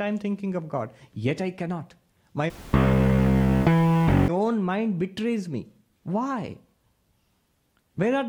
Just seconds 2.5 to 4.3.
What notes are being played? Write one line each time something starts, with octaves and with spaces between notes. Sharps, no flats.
C2
E3
F#1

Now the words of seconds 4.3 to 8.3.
own mind betrays me. Why? Where are